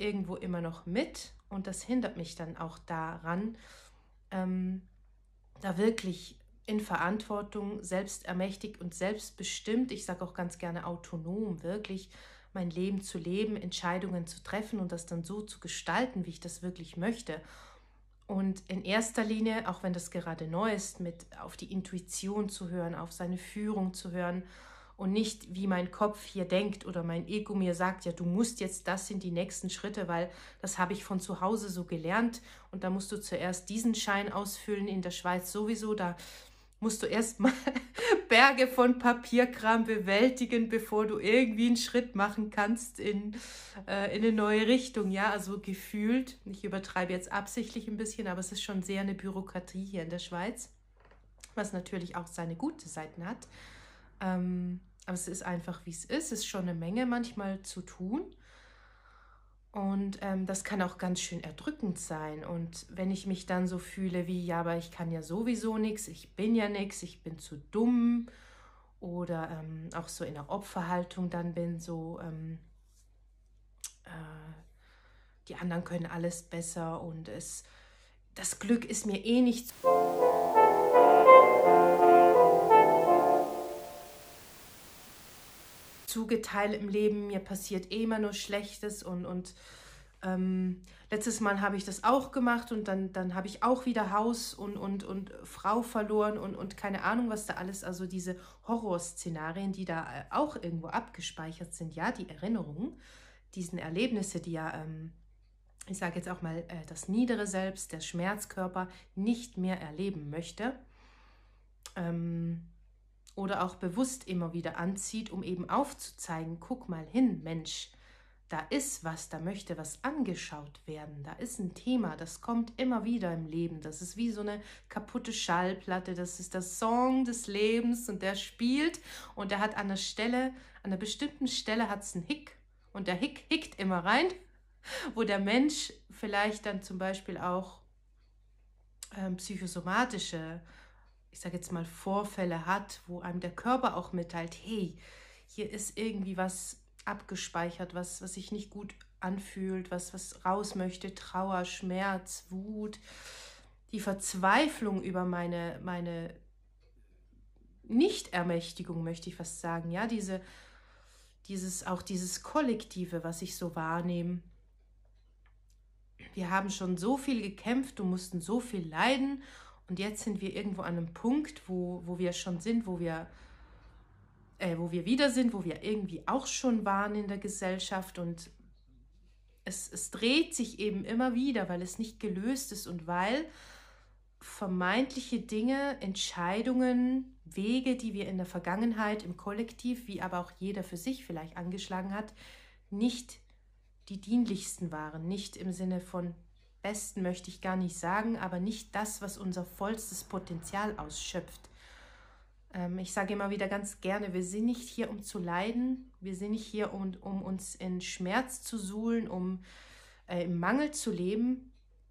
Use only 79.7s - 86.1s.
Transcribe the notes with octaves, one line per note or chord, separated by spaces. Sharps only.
F2 D3 F3 C5
F2 E3 B4
E2 B2 A4
D2 D3 F3 B4
C2 B2 C5
F2 D3 F3
F2 D3 F3
F2 C3 E3 B4
D2 C3 E3 A4
D2 D3 F3 F4